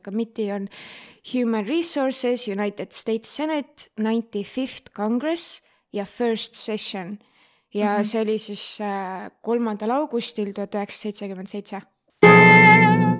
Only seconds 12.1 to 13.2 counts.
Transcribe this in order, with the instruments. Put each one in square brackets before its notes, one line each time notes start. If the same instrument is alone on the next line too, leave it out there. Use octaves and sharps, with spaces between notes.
[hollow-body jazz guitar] B1 F3 [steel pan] G#4 [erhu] A4 [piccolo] C7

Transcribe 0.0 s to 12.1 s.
committee on human resources United States Senate ninety fifth congress ja first session. ja mm -hmm. see oli siis äh, kolmandal augustil tuhat üheksasada seitsekümmend seitse